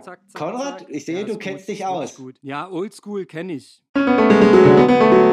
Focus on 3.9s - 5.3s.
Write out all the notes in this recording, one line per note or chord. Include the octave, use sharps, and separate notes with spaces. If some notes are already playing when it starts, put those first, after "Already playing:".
C#4
B3
A3
G#3
G#3
F#3
D3
B3
B3
A3
F#3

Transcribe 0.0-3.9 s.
Zack, zack, Konrad, zack. ich sehe, Ja, du kennst gut, dich aus. Gut. Ja, Oldschool kenne ich.